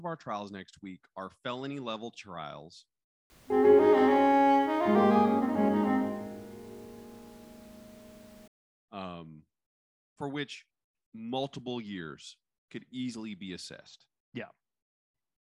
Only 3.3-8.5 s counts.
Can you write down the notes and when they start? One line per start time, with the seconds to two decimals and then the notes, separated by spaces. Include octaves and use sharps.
3.50 C4 G#4
3.64 C#4 G#4
3.79 D#4 G#4
3.94 C4
4.08 C#4
4.66 D#4
4.81 G#3 F4
4.96 A#3 G4
5.11 G#4
5.26 C#4
5.40 C4
5.48 D#4
5.55 G#3 C#4
5.70 D#4
5.84 C4